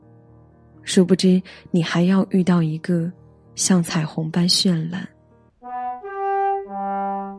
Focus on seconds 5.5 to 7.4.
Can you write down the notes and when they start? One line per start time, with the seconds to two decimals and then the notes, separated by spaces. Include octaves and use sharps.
5.63 B3
6.03 G4
6.66 G3